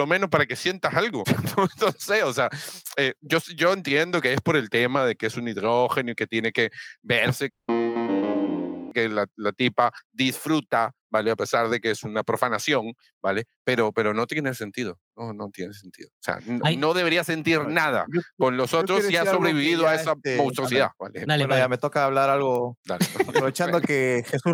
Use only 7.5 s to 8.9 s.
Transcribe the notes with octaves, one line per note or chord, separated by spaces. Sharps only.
A#2
A#2
G2
G#2
G2
F2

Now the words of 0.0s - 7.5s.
lo menos para que sientas algo. no sé, o sea, eh, yo, yo entiendo que es por el tema de que es un hidrógeno y que tiene que verse